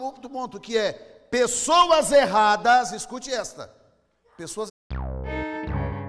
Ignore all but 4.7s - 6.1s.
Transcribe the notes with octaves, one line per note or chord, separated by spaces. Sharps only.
C2
D#4 A4
C#2 G2 C#3